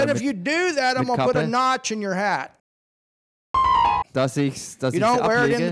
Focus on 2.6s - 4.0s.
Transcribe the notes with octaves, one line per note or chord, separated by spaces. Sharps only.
C6
B5
A#5
G#5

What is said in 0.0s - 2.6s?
said, If you mit, do that, I'm mit put a Kappe. notch in your hat.